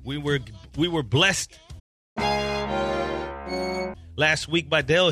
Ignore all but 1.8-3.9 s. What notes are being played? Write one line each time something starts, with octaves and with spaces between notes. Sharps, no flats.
C#2 G#3 F5 G#5
D#2 F4 C#5 G5
F#3 C#4 C#7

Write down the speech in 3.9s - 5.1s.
last week by Dale.